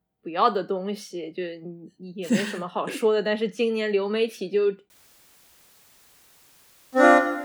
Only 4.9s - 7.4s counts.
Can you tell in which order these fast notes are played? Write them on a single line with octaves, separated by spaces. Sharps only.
C4 D4 F4